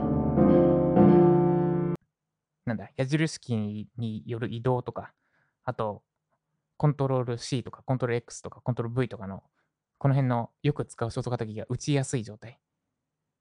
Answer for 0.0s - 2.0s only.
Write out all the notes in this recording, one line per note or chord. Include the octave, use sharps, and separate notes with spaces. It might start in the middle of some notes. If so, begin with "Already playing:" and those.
Already playing: F1 D#2 D3 A3 D#4
D3 F3 C4 D#4
D3 F3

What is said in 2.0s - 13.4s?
なんだ、矢印キーによる移動とか、あと、コントロール C とか、コントロール X とか、コントロール V とかの、この辺のよく使うショートカットキーが打ちやすい状態。